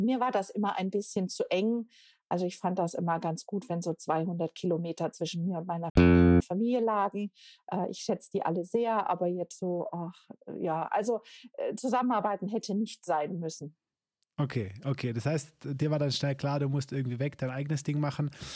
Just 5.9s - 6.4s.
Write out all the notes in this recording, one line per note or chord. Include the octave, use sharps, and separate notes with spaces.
F2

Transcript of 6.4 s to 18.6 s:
Familie lagen. Äh, ich schätze die alle sehr, aber jetzt so, ach, ja, also äh, zusammenarbeiten hätte nicht sein müssen. Okay, okay. Das heißt, dir war dann schnell klar, du musst irgendwie weg, dein eigenes Ding machen.